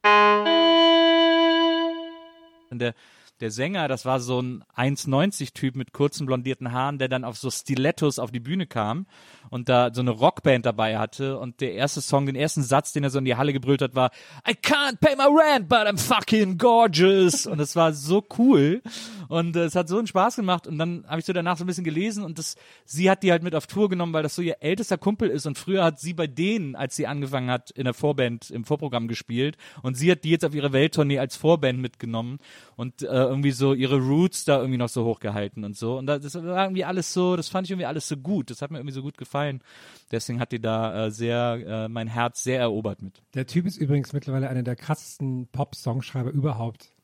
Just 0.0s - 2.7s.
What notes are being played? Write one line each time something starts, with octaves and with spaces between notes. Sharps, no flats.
G#3
E4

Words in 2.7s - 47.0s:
Und der der Sänger, das war so ein 1,90-Typ mit kurzen blondierten Haaren, der dann auf so Stilettos auf die Bühne kam und da so eine Rockband dabei hatte. Und der erste Song, den ersten Satz, den er so in die Halle gebrüllt hat, war I can't pay my rent, but I'm fucking gorgeous. Und es war so cool. Und äh, es hat so einen Spaß gemacht. Und dann habe ich so danach so ein bisschen gelesen und das, sie hat die halt mit auf Tour genommen, weil das so ihr ältester Kumpel ist. Und früher hat sie bei denen, als sie angefangen hat, in der Vorband, im Vorprogramm gespielt. Und sie hat die jetzt auf ihre Welttournee als Vorband mitgenommen und äh, irgendwie so ihre Roots da irgendwie noch so hochgehalten und so. Und das war irgendwie alles so, das fand ich irgendwie alles so gut. Das hat mir irgendwie so gut gefallen. Deswegen hat die da äh, sehr, äh, mein Herz sehr erobert mit. Der Typ ist übrigens mittlerweile einer der krassesten Pop-Songschreiber überhaupt.